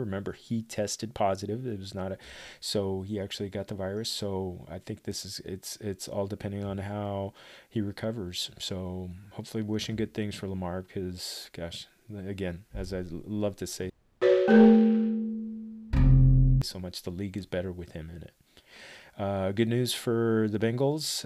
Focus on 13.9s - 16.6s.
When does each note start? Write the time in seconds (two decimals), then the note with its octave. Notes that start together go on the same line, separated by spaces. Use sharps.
14.22 F#4 B4 C#5
14.48 A3 G#4 A#4
15.93 E1 C3